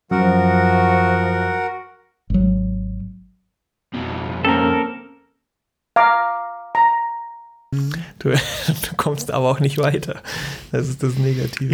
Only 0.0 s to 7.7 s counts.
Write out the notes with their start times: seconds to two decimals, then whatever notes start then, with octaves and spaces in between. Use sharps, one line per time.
0.11 F#2 F3 F#4 A#4 F#5
2.30 G#1 F#3
3.94 F2 B2
4.45 A#3 C4 C#4 A4 A#4 A#5
5.96 F5 A#5 D6
6.75 A#5